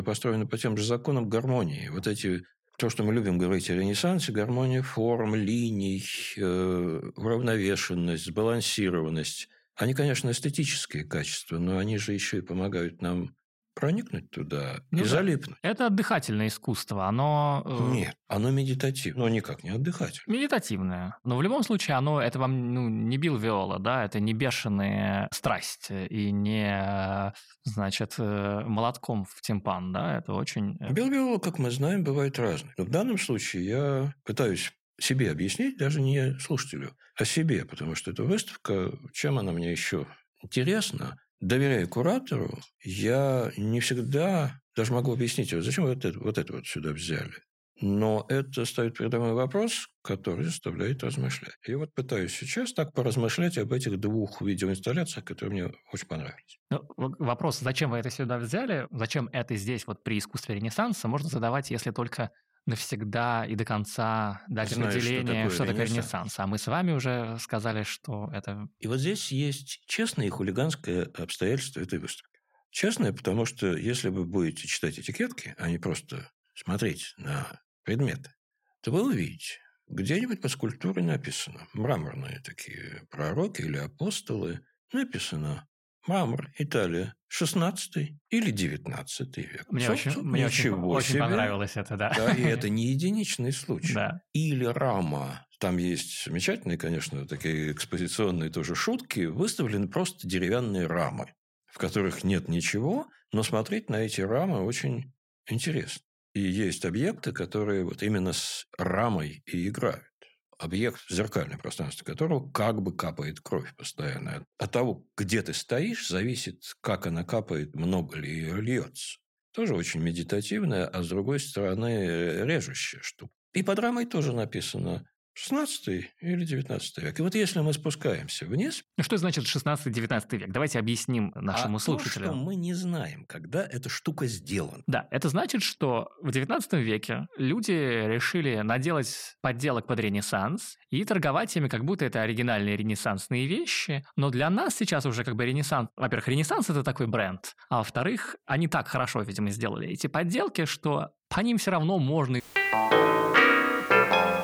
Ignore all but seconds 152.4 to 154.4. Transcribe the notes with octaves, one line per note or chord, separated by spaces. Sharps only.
G4
A2
A1 D3 D#4 D#5 G#5
A#3 B3 C#4 D#4 F#4 A#4
B1 G3 F4 A4
F2 G3 G#5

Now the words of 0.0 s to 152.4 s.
построена по тем же законам гармонии. Вот эти то, что мы любим говорить о Ренессансе, гармония форм, линий, э, уравновешенность, сбалансированность. Они, конечно, эстетические качества, но они же еще и помогают нам проникнуть туда ну, и да. залипнуть. Это отдыхательное искусство, оно... Э, Нет, оно медитативное, но никак не отдыхательное. Медитативное. Но в любом случае оно, это вам ну, не бил виола, да, это не бешеная страсть и не, значит, э, молотком в тимпан, да, это очень... Э, бил виола, как мы знаем, бывает разный. Но в данном случае я пытаюсь себе объяснить, даже не слушателю, а себе, потому что эта выставка, чем она мне еще интересна, доверяя куратору, я не всегда даже могу объяснить, зачем вот это, вот это вот сюда взяли. Но это ставит передо мной вопрос, который заставляет размышлять. И вот пытаюсь сейчас так поразмышлять об этих двух видеоинсталляциях, которые мне очень понравились. Ну, вопрос, зачем вы это сюда взяли, зачем это здесь вот при искусстве Ренессанса, можно задавать, если только навсегда и до конца дать что определение, такое что такое Ренессанс. Ренессанс. А мы с вами уже сказали, что это... И вот здесь есть честное и хулиганское обстоятельство этой выставки. Честное, потому что если вы будете читать этикетки, а не просто смотреть на предметы, то вы увидите, где-нибудь по скульптуре написано, мраморные такие пророки или апостолы, написано мрамор, Италия, 16 или 19 век. Мне Собственно, очень, мне очень, очень понравилось это, да. Да, и это не единичный случай. Да. Или рама. Там есть замечательные, конечно, такие экспозиционные тоже шутки. Выставлены просто деревянные рамы, в которых нет ничего, но смотреть на эти рамы очень интересно. И есть объекты, которые вот именно с рамой и играют. Объект в зеркальном пространстве которого как бы капает кровь постоянно. От того, где ты стоишь, зависит, как она капает, много ли ее льется. Тоже очень медитативная, а с другой стороны режущая штука. И под рамой тоже написано 16 или 19 век. И вот если мы спускаемся вниз, Ну, что значит 16-19 век? Давайте объясним нашему а слушателю. то, что мы не знаем, когда эта штука сделана. Да, это значит, что в 19 веке люди решили наделать подделок под Ренессанс и торговать ими, как будто это оригинальные ренессансные вещи. Но для нас сейчас уже как бы Ренессанс... Во-первых, Ренессанс– это такой бренд. А во-вторых, они так хорошо, видимо, сделали эти подделки, что по ним все равно можно